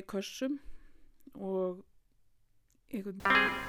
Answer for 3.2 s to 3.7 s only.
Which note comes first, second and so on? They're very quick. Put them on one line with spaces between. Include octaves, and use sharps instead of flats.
G3 C4 G#4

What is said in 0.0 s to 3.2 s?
kössum og einhvern